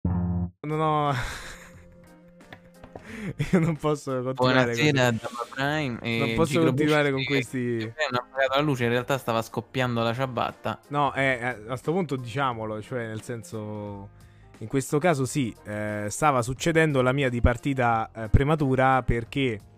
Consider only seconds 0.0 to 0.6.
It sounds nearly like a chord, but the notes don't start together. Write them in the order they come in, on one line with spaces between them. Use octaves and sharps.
F2 G#2 F3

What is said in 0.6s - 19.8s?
Non ho... Io non posso continuare Buonasera, Prime. non posso continuare con questi. Eh, non apagato la luce, in realtà stava scoppiando la ciabatta. No, eh, a questo punto diciamolo, cioè nel senso. In questo caso sì, eh, stava succedendo la mia dipartita eh, prematura perché